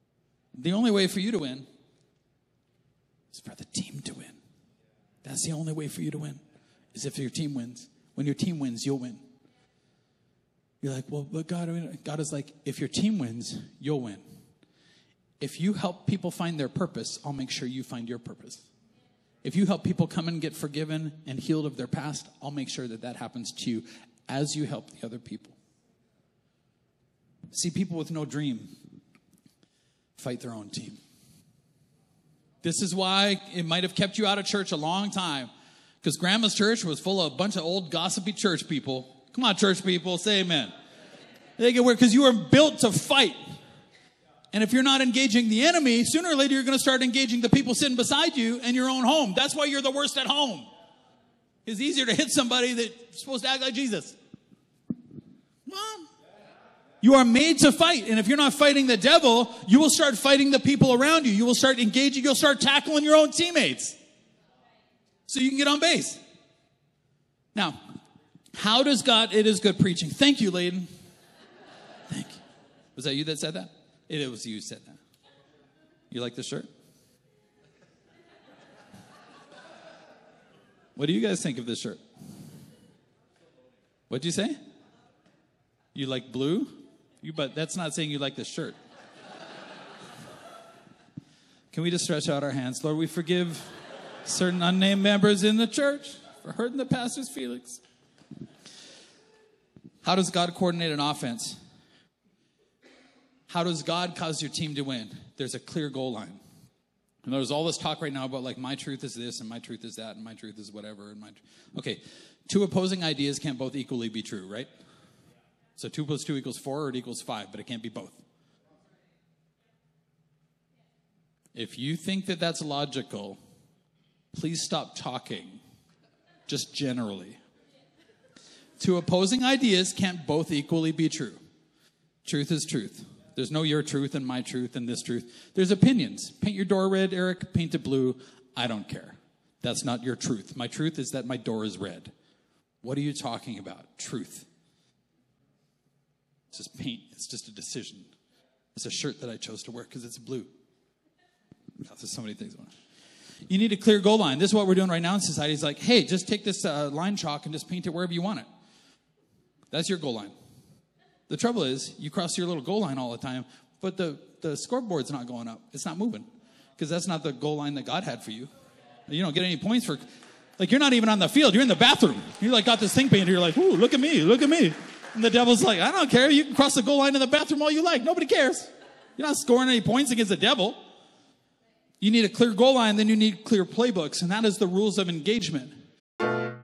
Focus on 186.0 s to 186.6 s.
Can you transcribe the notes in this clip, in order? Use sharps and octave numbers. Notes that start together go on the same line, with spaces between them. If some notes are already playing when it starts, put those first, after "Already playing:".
B2 A3 F4